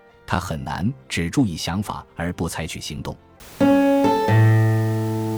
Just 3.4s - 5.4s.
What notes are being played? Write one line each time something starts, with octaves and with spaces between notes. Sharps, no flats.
C#4
A4
A2